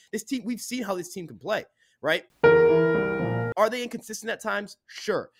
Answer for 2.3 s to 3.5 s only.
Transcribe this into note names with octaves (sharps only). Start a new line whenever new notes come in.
E2 A#4
E3
C2
A#2 F3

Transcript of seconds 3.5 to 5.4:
Are they inconsistent at times? Sure.